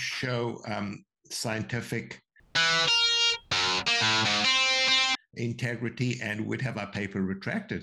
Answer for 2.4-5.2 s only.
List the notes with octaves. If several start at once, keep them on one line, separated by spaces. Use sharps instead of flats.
E3
A#4
F#2
A#3
A2
G#2
C4
C4